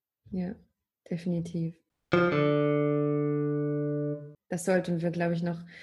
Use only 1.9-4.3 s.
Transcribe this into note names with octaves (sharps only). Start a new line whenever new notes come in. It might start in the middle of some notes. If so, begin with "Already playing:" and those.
F3
D3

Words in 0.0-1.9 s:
Ja, definitiv.